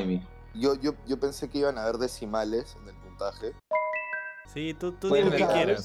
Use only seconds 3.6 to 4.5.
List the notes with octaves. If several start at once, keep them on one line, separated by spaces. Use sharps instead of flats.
D#5 B5 C7
B6 E7
G6